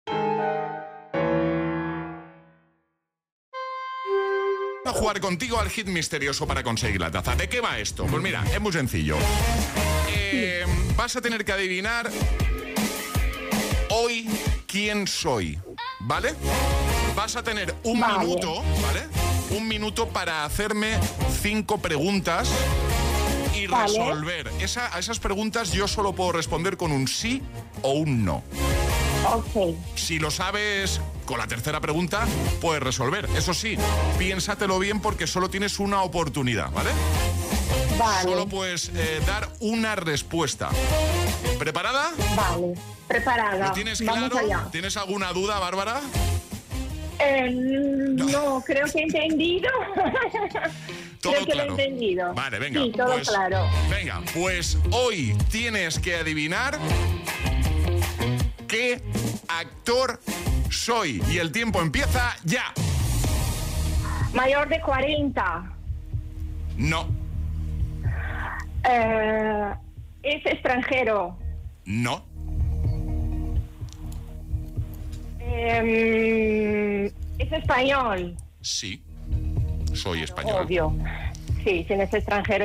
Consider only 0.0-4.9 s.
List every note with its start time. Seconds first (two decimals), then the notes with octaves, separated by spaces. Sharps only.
0.07 D#3 G#3 A4 G#5 G7
0.38 D#5 F#5 G5
1.14 D#2 E3 C#5
3.54 C5
4.06 G4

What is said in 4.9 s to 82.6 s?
a jugar contigo al hit misterioso para conseguir la taza. ¿De qué va esto? Pues mira, es muy sencillo. Eh, vas a tener que adivinar hoy quién soy, ¿vale? Vas a tener un Vale. minuto, ¿vale? Un minuto para hacerme cinco preguntas y Vale. resolver. Esa- a esas preguntas yo solo puedo responder con un sí o un no. Ok, Si lo sabes con la tercera pregunta, puedes resolver. Eso sí, piénsatelo bien porque solo tienes una oportunidad, ¿vale? vale, Solo puedes eh, dar una respuesta. ¿Preparada? vale. Preparada. ¿Lo tienes Vamos claro? allá. ¿Tienes alguna duda, Bárbara? Eh, no, creo que he entendido. Todo creo que lo claro. he entendido. Vale, venga. Sí, todo pues, claro. Venga, pues hoy tienes que adivinar qué actor soy. Y el tiempo empieza ya. Mayor de 40. No, Eh, es extranjero. no, Eh, es español. sí. Soy español. Obvio. Sí, si no es extranjero